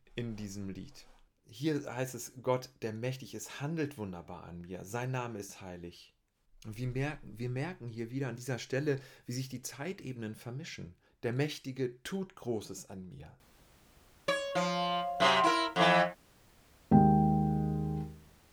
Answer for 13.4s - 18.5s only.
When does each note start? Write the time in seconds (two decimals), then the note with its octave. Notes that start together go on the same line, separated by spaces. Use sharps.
14.28 C#5
14.55 F3
15.20 F#2 C3
15.44 E4 A#4
15.76 F2 E3
16.91 D#2 G#3 G5